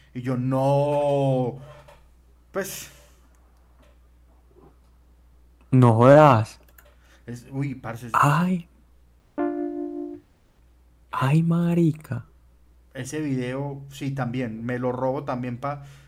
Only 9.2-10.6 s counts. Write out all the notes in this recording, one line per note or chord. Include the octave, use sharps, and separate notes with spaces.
D4 F4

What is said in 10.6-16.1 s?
ay, marica. ese video, sí, también, me lo robo también para